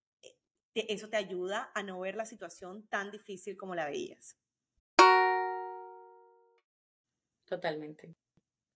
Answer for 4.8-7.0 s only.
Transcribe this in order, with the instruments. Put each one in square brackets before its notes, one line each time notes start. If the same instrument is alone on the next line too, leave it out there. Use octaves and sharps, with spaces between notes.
[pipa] F#4 A#4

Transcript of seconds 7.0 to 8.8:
Totalmente.